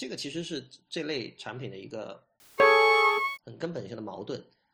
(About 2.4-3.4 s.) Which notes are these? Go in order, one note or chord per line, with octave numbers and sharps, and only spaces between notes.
G#4 A4 C#5 C#6